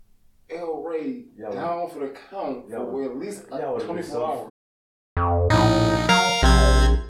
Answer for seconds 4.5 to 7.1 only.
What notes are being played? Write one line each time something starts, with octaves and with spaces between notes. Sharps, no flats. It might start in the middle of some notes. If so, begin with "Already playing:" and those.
F2
A#1 A2 D#4
F#3 A#4 F5 A#5
A#1 C3 C4 G#6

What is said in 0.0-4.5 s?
El Rey Yeah, down for the count Yeah, for at least like Y'all would have been 24 so. hours.